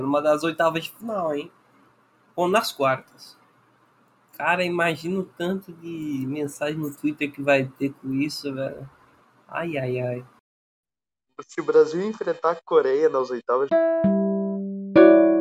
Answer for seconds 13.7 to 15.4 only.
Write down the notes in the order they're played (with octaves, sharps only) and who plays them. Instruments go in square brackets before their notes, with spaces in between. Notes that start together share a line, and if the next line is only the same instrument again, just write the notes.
[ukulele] E4
[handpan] G3
[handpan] E4 [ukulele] F#4 C#5 D5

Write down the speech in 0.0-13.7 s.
numa das oitavas de final, hein? Ou nas quartas. Cara, imagina o tanto de mensagem no Twitter que vai ter com isso, velho. Ai, ai, ai se o Brasil enfrentar a Coreia nas oitavas